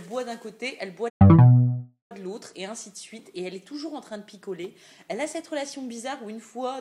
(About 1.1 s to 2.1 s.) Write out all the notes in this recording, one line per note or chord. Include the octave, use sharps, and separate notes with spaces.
G2
E3
B2